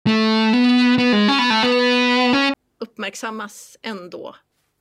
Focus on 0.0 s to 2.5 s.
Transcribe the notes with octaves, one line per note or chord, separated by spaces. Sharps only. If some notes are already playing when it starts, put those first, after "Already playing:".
A3
B3
B3
G#3
C#4
B3
A3
B3
C#4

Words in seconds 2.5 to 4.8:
uppmärksammas ändå